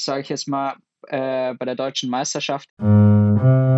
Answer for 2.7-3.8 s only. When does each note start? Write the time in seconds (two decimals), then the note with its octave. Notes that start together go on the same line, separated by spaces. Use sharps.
2.81 G#2
3.39 C3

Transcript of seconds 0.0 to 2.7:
sage ich jetzt mal, äh, bei der deutschen Meisterschaft